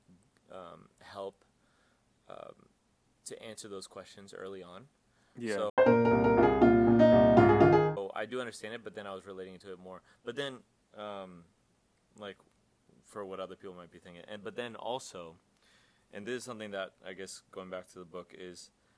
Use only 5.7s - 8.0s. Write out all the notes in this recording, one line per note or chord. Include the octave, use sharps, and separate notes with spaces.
C5
A#2 A#4
A#4
C2
A#4
C2 F4
G#4
A#2 F4
A#2
D#4
C2
G#2 F4
G#4
D#3 F4
G#4